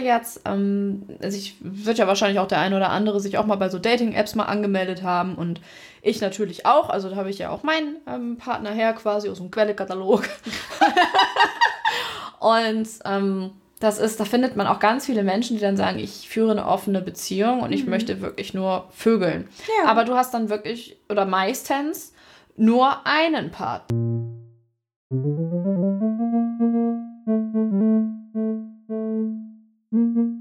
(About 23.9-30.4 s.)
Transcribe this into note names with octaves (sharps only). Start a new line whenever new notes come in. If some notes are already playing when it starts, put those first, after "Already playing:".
Already playing: A#2
C3
D3
E3
F3
G3
F3
G3
A3
A#3
A#3
A#3
A#3
A3
A3
G3
A3
A3
A3
A3
A#3
A#3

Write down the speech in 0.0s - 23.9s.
jetzt, ähm, also ich wird ja wahrscheinlich auch der eine oder andere sich auch mal bei so Dating-Apps mal angemeldet haben und ich natürlich auch. Also da habe ich ja auch meinen ähm, Partner her quasi aus dem Quellekatalog. und ähm, das ist, da findet man auch ganz viele Menschen, die dann sagen, ich führe eine offene Beziehung und ich mhm. möchte wirklich nur vögeln. Ja. Aber du hast dann wirklich, oder meistens, nur einen Part